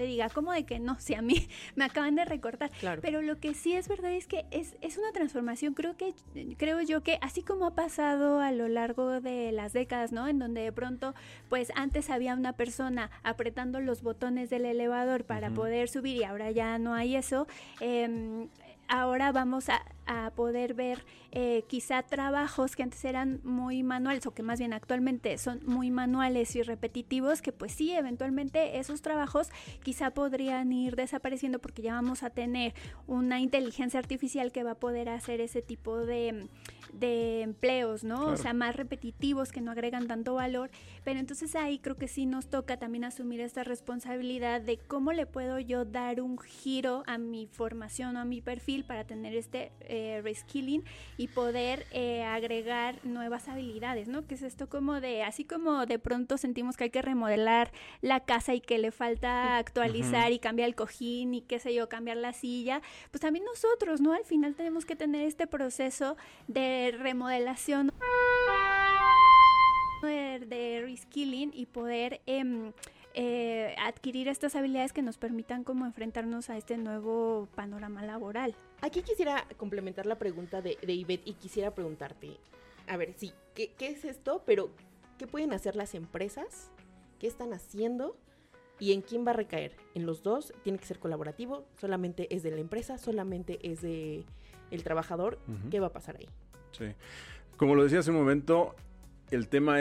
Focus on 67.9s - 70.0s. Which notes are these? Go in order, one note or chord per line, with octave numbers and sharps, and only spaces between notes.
B4
G4
C6